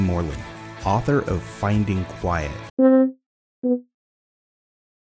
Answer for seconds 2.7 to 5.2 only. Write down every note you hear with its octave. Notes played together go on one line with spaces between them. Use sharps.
C4
B3